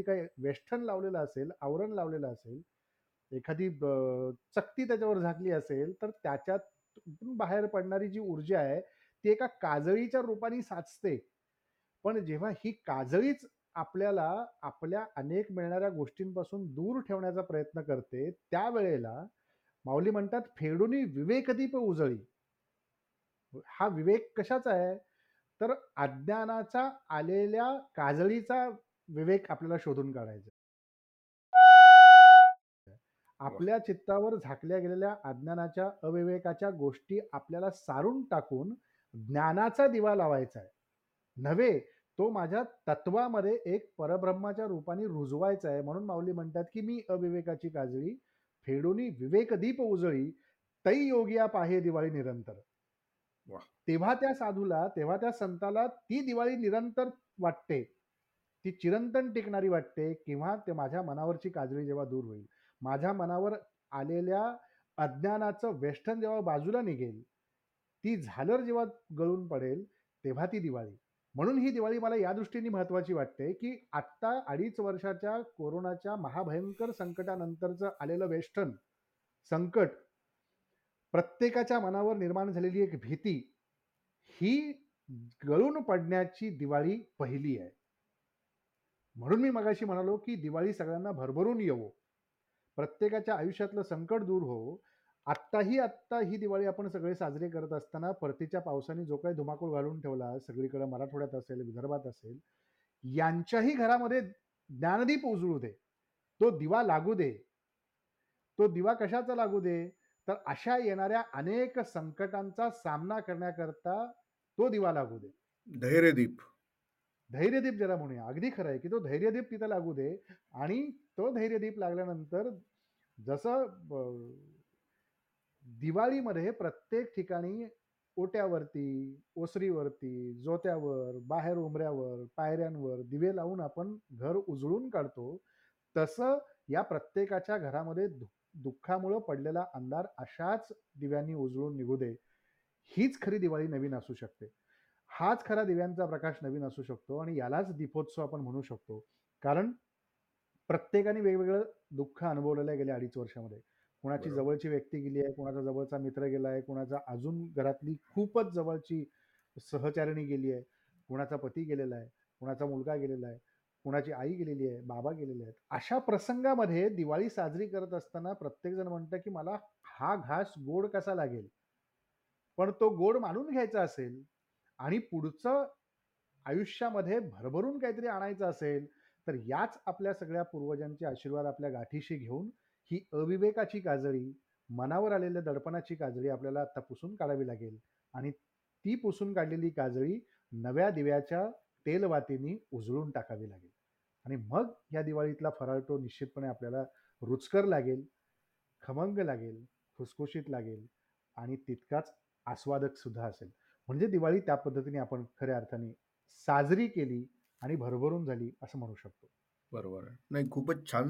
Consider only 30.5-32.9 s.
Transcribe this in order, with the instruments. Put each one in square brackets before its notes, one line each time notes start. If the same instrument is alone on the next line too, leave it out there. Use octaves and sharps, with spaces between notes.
[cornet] F#5